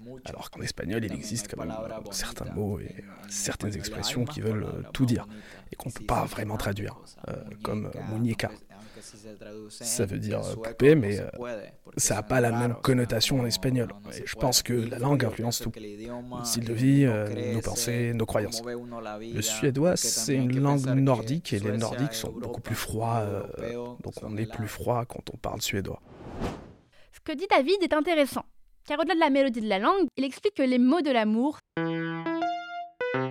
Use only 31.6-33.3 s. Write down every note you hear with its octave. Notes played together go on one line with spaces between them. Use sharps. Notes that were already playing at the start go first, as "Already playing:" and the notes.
E3
E4
F5
B4
C3